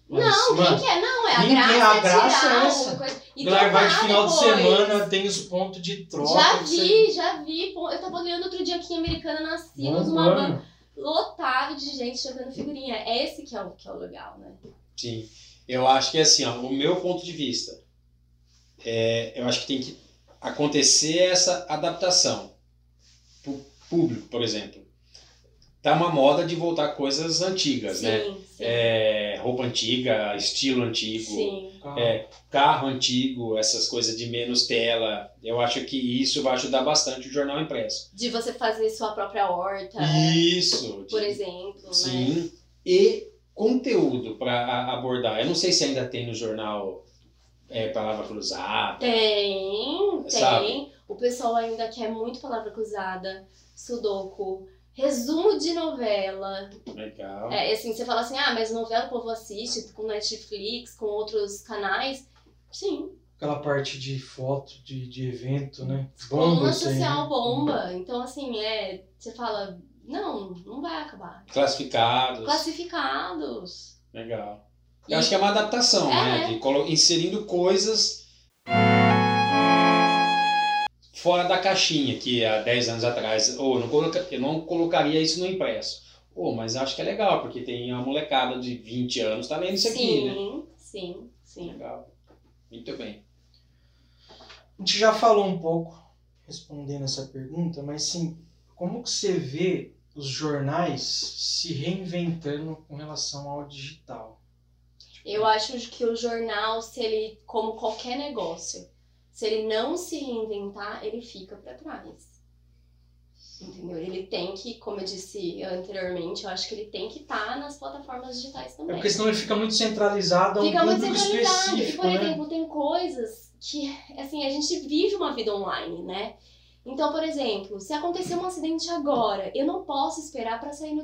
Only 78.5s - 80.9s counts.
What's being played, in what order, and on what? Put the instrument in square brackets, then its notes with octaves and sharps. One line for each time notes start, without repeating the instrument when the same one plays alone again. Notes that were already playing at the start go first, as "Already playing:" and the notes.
[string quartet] A2 F#3 B3 F#4 A4 [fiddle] F5
[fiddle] G#5
[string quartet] F3 A3 C#4